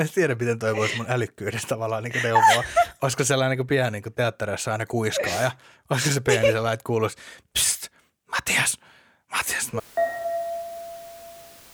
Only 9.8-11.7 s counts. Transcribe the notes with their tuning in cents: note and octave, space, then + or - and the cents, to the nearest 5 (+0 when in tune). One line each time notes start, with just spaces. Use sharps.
E5 +45